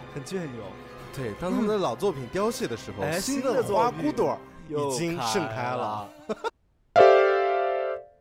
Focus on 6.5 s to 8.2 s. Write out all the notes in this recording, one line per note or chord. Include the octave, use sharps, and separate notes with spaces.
G4 A4 C5 D5 E5 F5